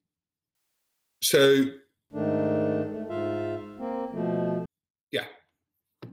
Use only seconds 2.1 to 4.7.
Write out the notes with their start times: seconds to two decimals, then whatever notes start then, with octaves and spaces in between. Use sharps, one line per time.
2.13 G#2 D#3 A3 D4
2.92 A3
3.09 G#2 F4 E5 F5
3.79 A#3 C4
4.13 B2 F3 A3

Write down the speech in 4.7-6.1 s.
yeah,